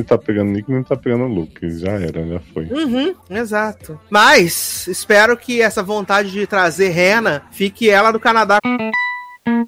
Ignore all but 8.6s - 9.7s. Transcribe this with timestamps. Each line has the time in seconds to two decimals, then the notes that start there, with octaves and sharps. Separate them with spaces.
8.65 B3
8.79 A3
8.94 B5
9.47 A#3